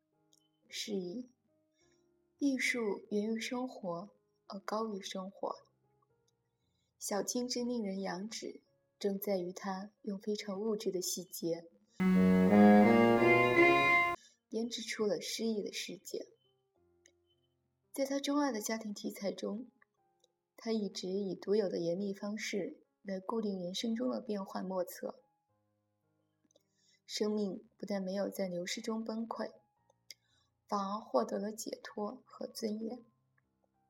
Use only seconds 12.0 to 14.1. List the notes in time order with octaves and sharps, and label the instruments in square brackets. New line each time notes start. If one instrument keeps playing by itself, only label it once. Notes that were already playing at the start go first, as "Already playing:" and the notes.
Already playing: [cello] F#3
[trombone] F#2
[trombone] G#2 [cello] G#3
[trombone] A#2 [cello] A#3
[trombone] B2 [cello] F4
[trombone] C#3 [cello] F4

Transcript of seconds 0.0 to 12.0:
是以，艺术源于生活，而高于生活。小金之令人仰止，正在于他用非常物质的细节，